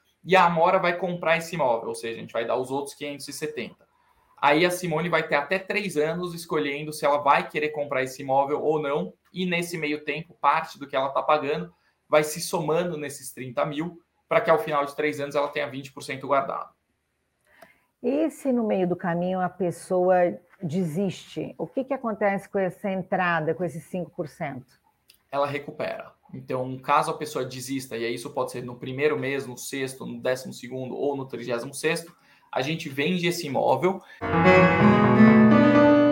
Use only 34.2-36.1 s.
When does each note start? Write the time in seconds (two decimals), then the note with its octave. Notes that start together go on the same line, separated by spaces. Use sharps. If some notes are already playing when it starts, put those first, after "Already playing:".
Already playing: G#1 F#2
34.33 E3
34.44 F#3
34.56 E3
34.80 B2 G#3
35.04 B2
35.15 A3
35.27 B2
35.51 B3 D4
35.75 D4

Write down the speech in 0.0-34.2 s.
e a Amora vai comprar esse imóvel, ou seja, a gente vai dar os outros 570. Aí a Simone vai ter até três anos escolhendo se ela vai querer comprar esse imóvel ou não, e nesse meio tempo, parte do que ela está pagando vai se somando nesses 30 mil, para que ao final de três anos ela tenha 20% guardado. E se no meio do caminho a pessoa desiste, o que, que acontece com essa entrada, com esses 5%? Ela recupera. Então, caso a pessoa desista, e isso pode ser no primeiro mês, no sexto, no décimo segundo ou no trigésimo sexto, a gente vende esse imóvel